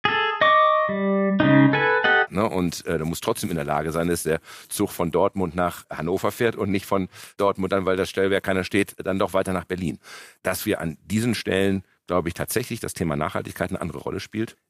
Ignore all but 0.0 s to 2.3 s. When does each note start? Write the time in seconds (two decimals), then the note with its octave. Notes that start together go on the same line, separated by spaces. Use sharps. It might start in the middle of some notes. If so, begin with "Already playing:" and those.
0.05 G#4 A4
0.41 D#5 C#6 D6
0.89 G3
1.40 C#3 G#3 D#4
1.73 A4 B4 G#5
2.04 G4 A4 D#5 F#5